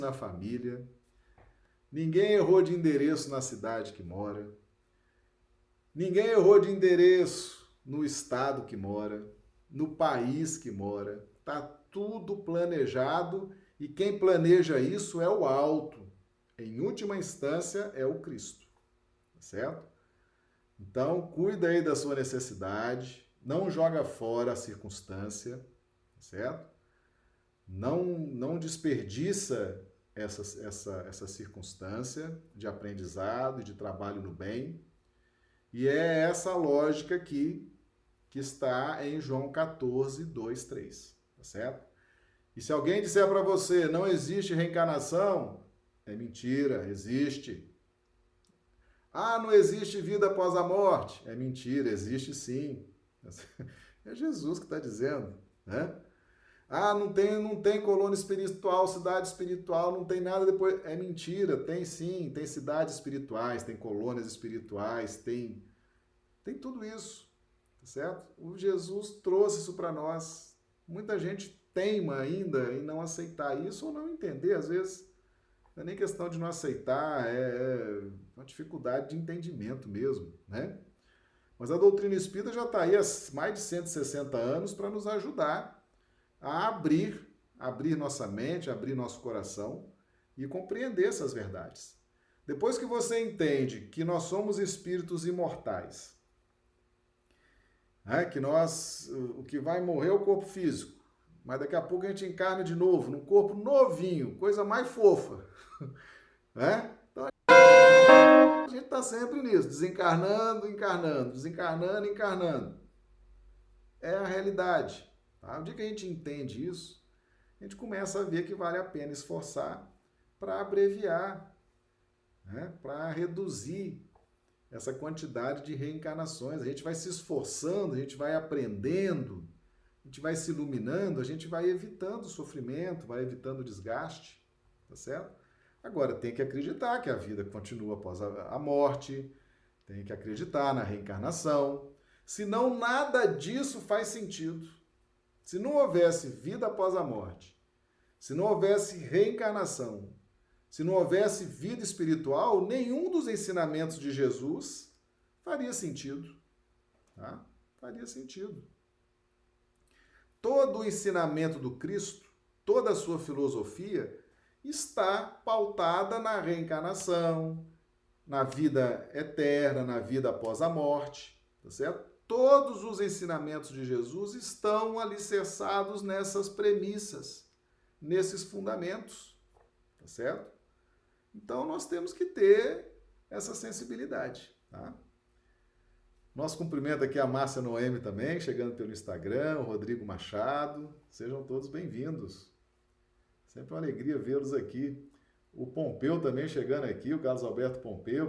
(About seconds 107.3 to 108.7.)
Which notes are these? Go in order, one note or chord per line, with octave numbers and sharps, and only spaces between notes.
B4 C5 F5
C4 D#4 C#5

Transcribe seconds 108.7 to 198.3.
gente está sempre nisso, desencarnando, encarnando, desencarnando, encarnando. É a realidade. Tá? O dia que a gente entende isso, a gente começa a ver que vale a pena esforçar para abreviar, né? para reduzir essa quantidade de reencarnações. A gente vai se esforçando, a gente vai aprendendo, a gente vai se iluminando, a gente vai evitando sofrimento, vai evitando desgaste, tá certo? Agora, tem que acreditar que a vida continua após a morte, tem que acreditar na reencarnação, senão nada disso faz sentido. Se não houvesse vida após a morte, se não houvesse reencarnação, se não houvesse vida espiritual, nenhum dos ensinamentos de Jesus faria sentido. Tá? Faria sentido. Todo o ensinamento do Cristo, toda a sua filosofia, está pautada na reencarnação, na vida eterna, na vida após a morte, tá certo? Todos os ensinamentos de Jesus estão alicerçados nessas premissas, nesses fundamentos, tá certo? Então nós temos que ter essa sensibilidade, tá? Nosso cumprimento aqui a Márcia Noemi também, chegando pelo Instagram, o Rodrigo Machado. Sejam todos bem-vindos. Sempre uma alegria vê-los aqui. O Pompeu também chegando aqui, o Carlos Alberto Pompeu,